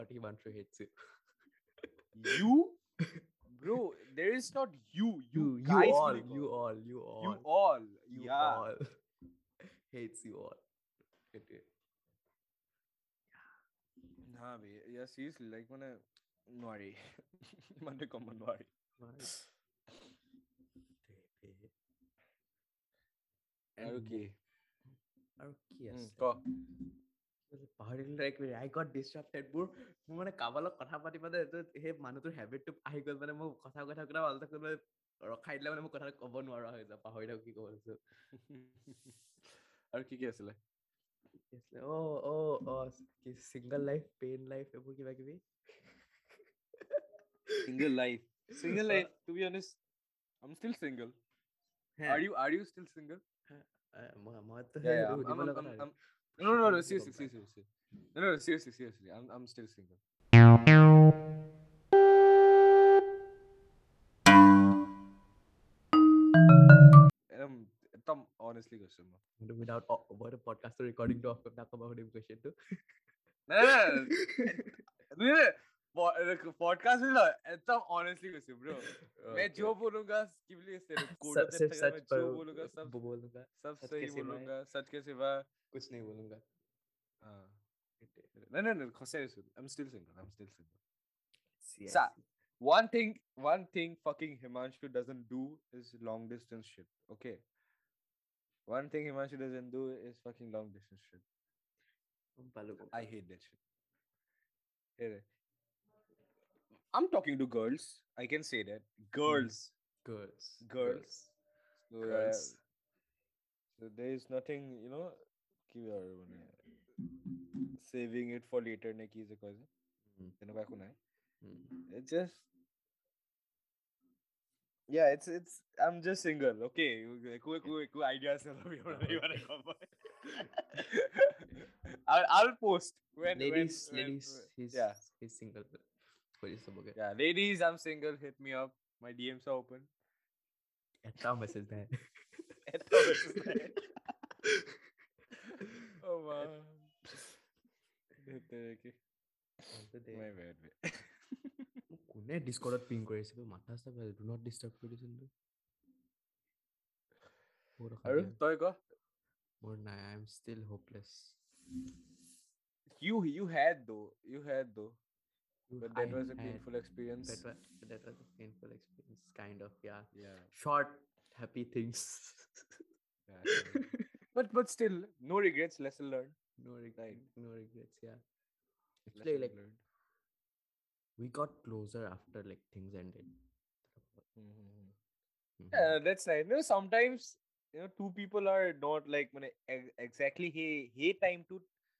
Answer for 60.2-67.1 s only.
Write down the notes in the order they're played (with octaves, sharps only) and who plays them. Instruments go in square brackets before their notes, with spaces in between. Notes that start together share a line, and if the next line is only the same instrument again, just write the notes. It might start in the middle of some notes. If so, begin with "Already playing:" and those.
[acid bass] A#2
D#3
[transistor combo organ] G4
[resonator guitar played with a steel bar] G2
[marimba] D#4
E3
C#3
D3
D6